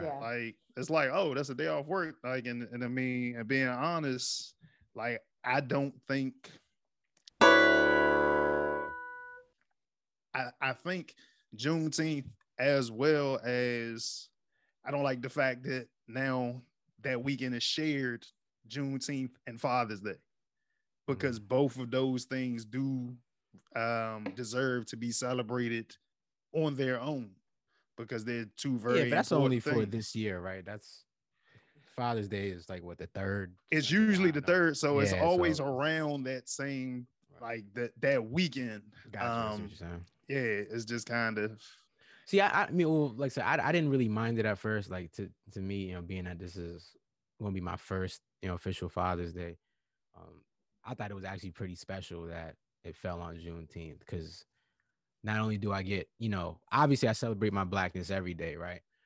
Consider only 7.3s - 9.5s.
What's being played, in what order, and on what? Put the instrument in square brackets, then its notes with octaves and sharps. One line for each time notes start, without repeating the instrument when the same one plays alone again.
[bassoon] D2 [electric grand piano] E4 C#5 D6 [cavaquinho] B4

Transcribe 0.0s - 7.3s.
Yeah. Like it's like, oh, that's a day off work. Like, and, and I mean, and being honest, like I don't think